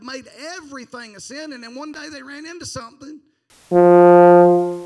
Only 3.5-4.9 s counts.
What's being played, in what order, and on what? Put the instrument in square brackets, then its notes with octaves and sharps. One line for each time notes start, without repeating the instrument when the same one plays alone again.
[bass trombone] F3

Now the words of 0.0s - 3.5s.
made everything a sin, and then one day they ran into something